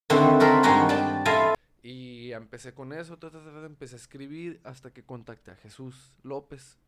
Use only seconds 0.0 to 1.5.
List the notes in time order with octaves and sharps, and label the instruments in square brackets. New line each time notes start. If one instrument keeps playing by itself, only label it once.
[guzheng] D3 D#3 C4 E4 F#4 B4
F#4 A4 A#4 C5 B5
G2 D#3 G#3 D#4 F#4 G#4
D5 G5 A5
E4 F4 A4 D#5 F5 G#5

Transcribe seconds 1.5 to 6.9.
Y empecé con eso, ta, ta, empecé a escribir hasta que contacté a Jesús López,